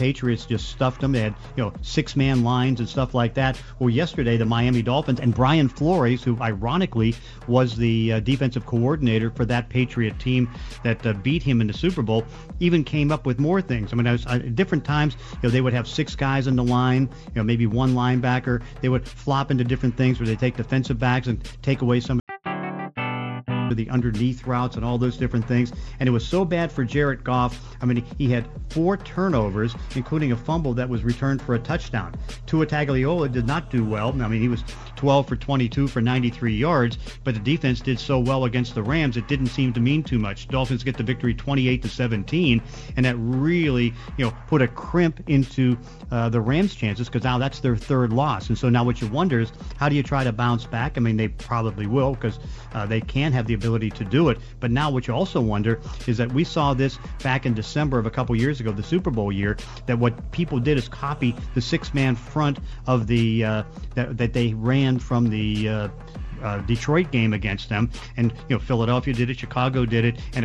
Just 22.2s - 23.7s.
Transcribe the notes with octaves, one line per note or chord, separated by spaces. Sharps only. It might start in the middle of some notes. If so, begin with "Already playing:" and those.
G4
D3 F#3 C4 E4 G4
F#4
G4
B2 G3 B3 D4 A4
B2 G3 B3 D4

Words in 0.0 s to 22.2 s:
Patriots just stuffed him. They had you know six man lines and stuff like that. Well, yesterday the Miami Dolphins and Brian Flores, who ironically was the uh, defensive coordinator for that Patriot team that uh, beat him in the Super Bowl, even came up with more things. I mean, I was, at different times, you know, they would have six guys in the line, you know, maybe one linebacker. They would flop into different things where they take defensive backs and take away some